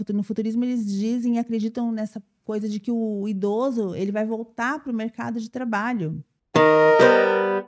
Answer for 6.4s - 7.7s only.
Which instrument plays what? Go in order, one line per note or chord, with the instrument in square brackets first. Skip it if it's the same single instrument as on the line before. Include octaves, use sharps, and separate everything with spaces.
[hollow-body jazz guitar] D#3 [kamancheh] A#4 [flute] D#5
[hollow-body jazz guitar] G3 B3 C5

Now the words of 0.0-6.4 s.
No futurismo, eles dizem e acreditam nessa coisa de que o idoso ele vai voltar para o mercado de trabalho